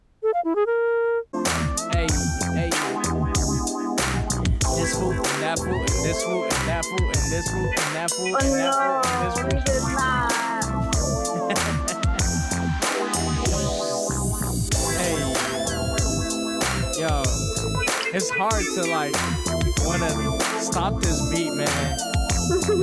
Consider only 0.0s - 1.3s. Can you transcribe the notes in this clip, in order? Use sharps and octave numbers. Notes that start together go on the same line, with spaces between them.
A4
F5
E4
G#4
A#4